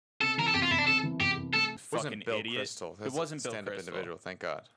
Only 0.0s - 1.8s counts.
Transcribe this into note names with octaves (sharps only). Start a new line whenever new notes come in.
C3 A4
E3 A#4
A4
C2 G4
F4
C2 E4
D4
C3 A4
E3
C2 G4
C2
A3 A4